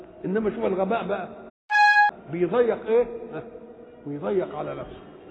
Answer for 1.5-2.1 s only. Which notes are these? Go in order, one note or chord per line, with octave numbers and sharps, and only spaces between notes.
G#5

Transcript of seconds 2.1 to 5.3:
بيضيق إيه؟ ويضيق على نفسه.